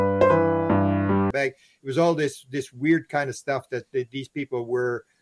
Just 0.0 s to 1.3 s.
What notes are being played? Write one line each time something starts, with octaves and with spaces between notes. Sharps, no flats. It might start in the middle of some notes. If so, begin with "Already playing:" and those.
Already playing: G2 B4
C5
E3 B4
G2
G3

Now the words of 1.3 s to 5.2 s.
bag. It was all this this weird kind of stuff that, that these people were